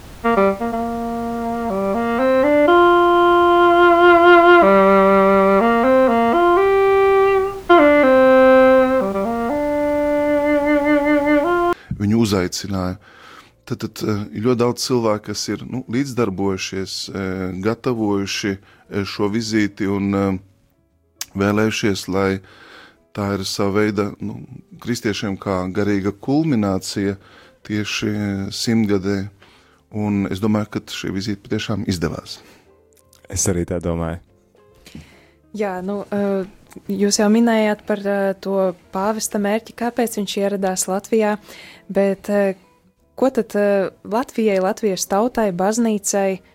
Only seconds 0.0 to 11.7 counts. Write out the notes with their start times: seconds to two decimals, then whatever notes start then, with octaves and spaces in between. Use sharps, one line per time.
0.24 A#3
0.37 G3
0.60 A#3
0.73 A#3
1.70 G3
1.94 A#3
2.19 C4
2.44 D4
2.67 F4
4.63 G3
5.61 A#3
5.84 C4
6.08 A#3
6.33 F4
6.57 G4
7.70 F4
7.79 D4
8.03 C4
9.01 G3
9.14 G3
9.25 A#3
9.50 D4
11.44 F4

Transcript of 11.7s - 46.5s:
viņu uzaicināja. Tad, tad ir ļoti daudz cilvēku, kas ir nu, līdzdarbojušies, eh, gatavojuši šo vizīti un vēlējušies, lai tā ir sava veida nu, kristiešiem kā garīga kulminācija tieši simtgadē. Un es domāju, ka šī vizīte patiešām izdevās. Es arī tā domāju. Jā, nu, uh, Jūs jau minējāt par uh, to pāvesta mērķi, kāpēc viņš ieradās Latvijā, bet uh, ko tad uh, Latvijai, Latvijas tautai, baznīcai,